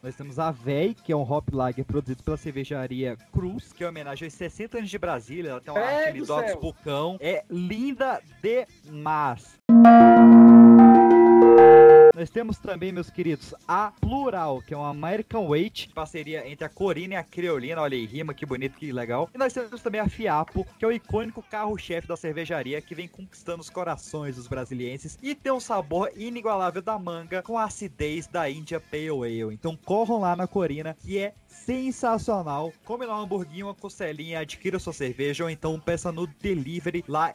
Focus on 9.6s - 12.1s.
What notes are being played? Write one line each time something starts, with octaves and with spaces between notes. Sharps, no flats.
A#3
F5
F4
A#3
A#3
A#3
F4
G5
F4
F4
G5
A#4
G5
A#4
G5